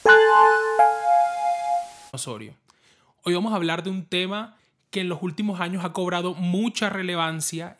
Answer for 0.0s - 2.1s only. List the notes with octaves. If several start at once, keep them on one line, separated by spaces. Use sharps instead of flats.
A4 G#5 A5 C6 F#6 A6
F5 G#5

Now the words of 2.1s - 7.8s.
Osorio. Hoy vamos a hablar de un tema que en los últimos años ha cobrado mucha relevancia